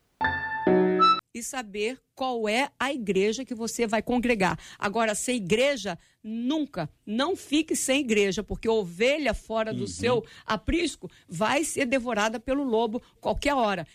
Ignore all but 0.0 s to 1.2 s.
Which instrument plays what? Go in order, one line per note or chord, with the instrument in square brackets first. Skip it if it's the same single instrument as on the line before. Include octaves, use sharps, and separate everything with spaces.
[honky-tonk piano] A5 A6
F#3 D#4
[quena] E6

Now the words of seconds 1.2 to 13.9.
e saber qual é a igreja que você vai congregar. Agora, sem igreja, nunca, não fique sem igreja, porque ovelha fora do seu aprisco vai ser devorada pelo lobo qualquer hora.